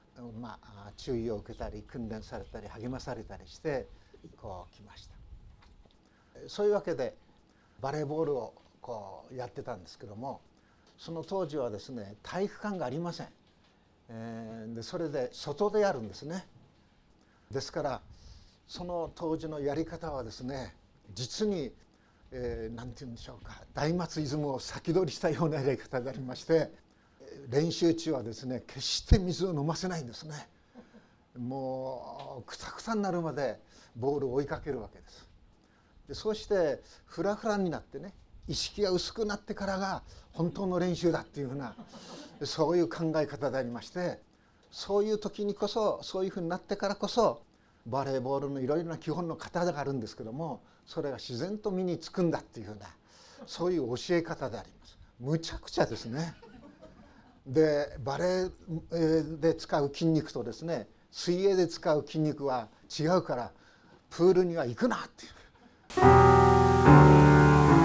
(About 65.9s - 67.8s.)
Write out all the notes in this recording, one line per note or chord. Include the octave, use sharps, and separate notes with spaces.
F#4
E2 B2 F#3 G4
D2 D3 F#3
C#3 E3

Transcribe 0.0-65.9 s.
まあ注意を受けたり訓練されたり励まされたりしてこう来ました。そういうわけでバレーボールをこうやってたんですけどもその当時はですね体育館がありません、えー、でそれで外でやるんですね。ですからその当時のやり方はですね実に何、えー、て言うんでしょうか大松イズムを先取りしたようなやり方でありまして練習中はですね決して水を飲ませないんですねもうくたくたになるまでボールを追いかけるわけですでそうしてフラフラになってね意識が薄くなってからが本当の練習だっていうふうなそういう考え方でありましてそういう時にこそそういうふうになってからこそバレーボールのいろいろな基本の型があるんですけどもそれが自然と身につくんだっていうふうなそういう教え方であります。むちゃくちゃですね。でバレーで使う筋肉とですね水泳で使う筋肉は違うからプールには行くなっていう。